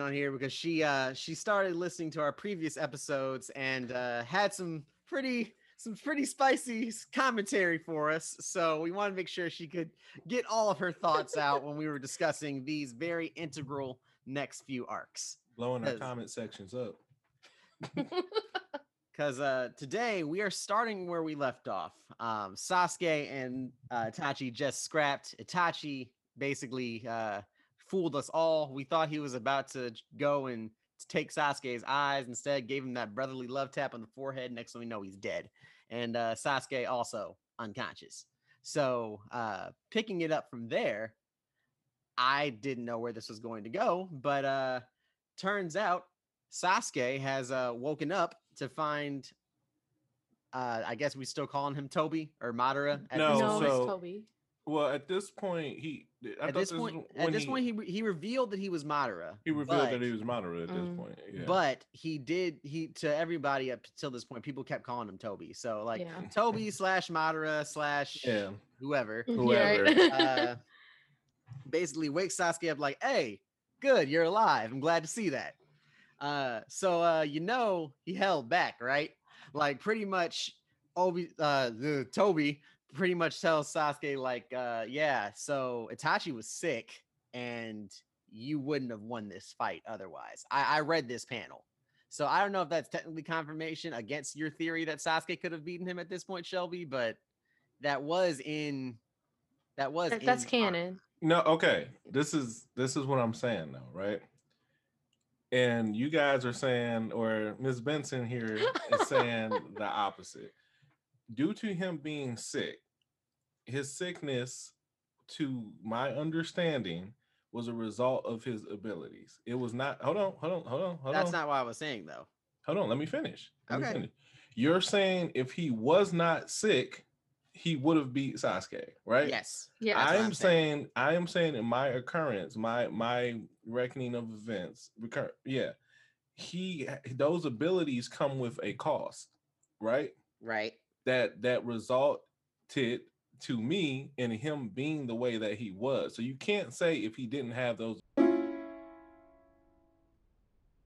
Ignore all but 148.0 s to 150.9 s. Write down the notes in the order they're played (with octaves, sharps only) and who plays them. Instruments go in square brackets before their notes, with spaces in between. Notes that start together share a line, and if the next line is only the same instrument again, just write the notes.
[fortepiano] C#4 E4 F4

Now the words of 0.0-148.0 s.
on here because she uh she started listening to our previous episodes and uh had some pretty some pretty spicy commentary for us so we wanted to make sure she could get all of her thoughts out when we were discussing these very integral next few arcs Blowing our comment sections up. because uh today we are starting where we left off. Um sasuke and uh itachi just scrapped. Itachi basically uh fooled us all. We thought he was about to go and take sasuke's eyes. Instead gave him that brotherly love tap on the forehead. Next thing we know he's dead. And uh sasuke also unconscious. So uh picking it up from there i didn't know where this was going to go. But uh turns out Sasuke has uh, woken up to find. Uh, I guess we still calling him Toby or Madara. At No, this no, point. so- it's Toby. Well, at this point, he I at thought this point, when at this point, he he revealed that he was Madara. he revealed that he was Madara at this Mm. point. Yeah. But he did he to everybody up till this point. People kept calling him Toby. So like Yeah. Toby slash Madara slash yeah, whoever. Whoever. Uh, basically wakes Sasuke up like, "Hey, good, you're alive. I'm glad to see that." Uh, so uh, you know he held back, right? Like pretty much, Obi, uh, the Toby pretty much tells Sasuke like, uh, "Yeah, so Itachi was sick, and you wouldn't have won this fight otherwise." I, I read this panel. So I don't know if that's technically confirmation against your theory that Sasuke could have beaten him at this point, Shelby, but that was in that was That- that's in- canon. no, okay. This is this is what I'm saying though, right? And you guys are saying, or Ms. Benson here is saying the opposite. Due to him being sick, his sickness, to my understanding, was a result of his abilities. It was not. Hold on, hold on, hold on, hold That's on. not what I was saying though. hold on. Let me finish. Let me Okay. finish. You're saying if he was not sick, he would have beat Sasuke, right? Yes. Yeah. I am saying. saying, I am saying in my occurrence, my my reckoning of events, recur, yeah, he those abilities come with a cost, right? Right. That that resulted to me in him being the way that he was. So you can't say if he didn't have those